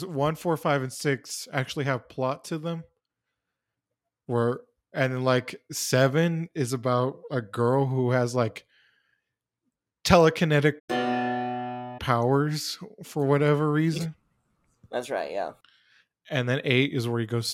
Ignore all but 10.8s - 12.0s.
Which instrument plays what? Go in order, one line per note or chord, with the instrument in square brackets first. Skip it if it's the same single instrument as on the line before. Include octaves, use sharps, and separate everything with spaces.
[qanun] B2 D5 D#5 F5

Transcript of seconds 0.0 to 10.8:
one, four, five, and six actually have plot to them where and then like seven is about a girl who has like telekinetic